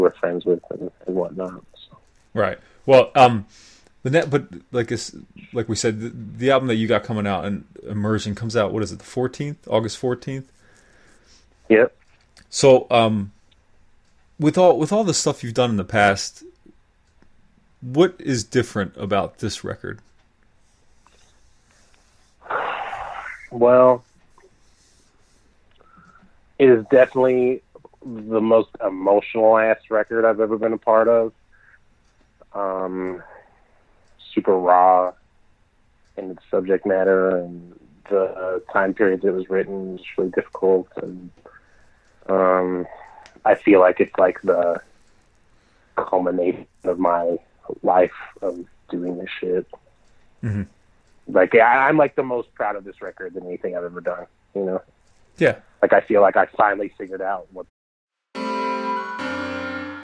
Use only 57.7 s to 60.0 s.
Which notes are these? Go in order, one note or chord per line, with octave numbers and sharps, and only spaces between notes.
G3 A3 C4 B5
C#6 F#6
F#2 C4 D4 F6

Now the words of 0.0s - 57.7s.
we're friends with and, and whatnot. So. Right. Well, um, the net, but like it's, like we said, the, the album that you got coming out and Immersion comes out. What is it? The fourteenth, August fourteenth. Yep. So, um, with all with all the stuff you've done in the past, what is different about this record? Well, it is definitely the most emotional ass record I've ever been a part of. Um, super raw in its subject matter and the time period it was written was really difficult and um, I feel like it's like the culmination of my life of doing this shit. Mm-hmm. Like I, I'm like the most proud of this record than anything I've ever done. You know, Yeah. like I feel like I finally figured out what